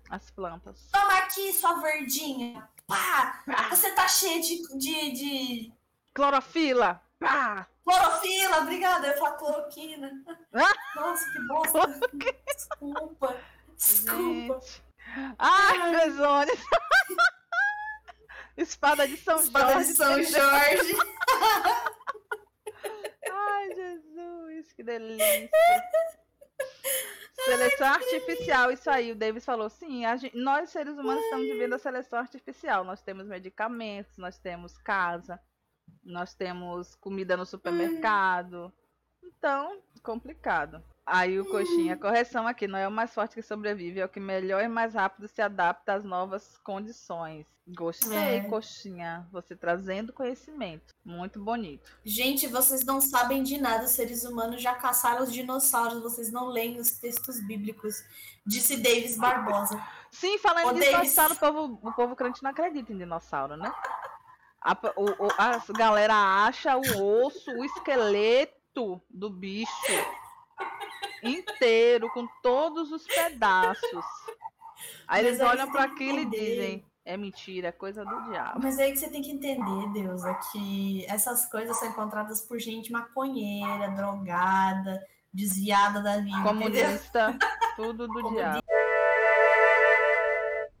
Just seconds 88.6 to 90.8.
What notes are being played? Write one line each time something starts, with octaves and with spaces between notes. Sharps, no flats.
A4 B4 D5 E5